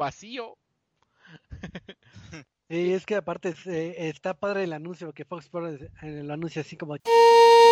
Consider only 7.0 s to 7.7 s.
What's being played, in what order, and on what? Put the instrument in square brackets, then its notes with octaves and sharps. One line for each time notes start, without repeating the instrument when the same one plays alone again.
[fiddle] A#4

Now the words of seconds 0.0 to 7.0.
vacío. Y es que aparte eh, está padre el anuncio, porque Fox Sports en el anuncio así como de